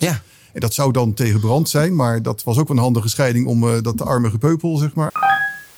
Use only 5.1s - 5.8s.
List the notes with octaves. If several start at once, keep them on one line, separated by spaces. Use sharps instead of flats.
D#6
G5
G#6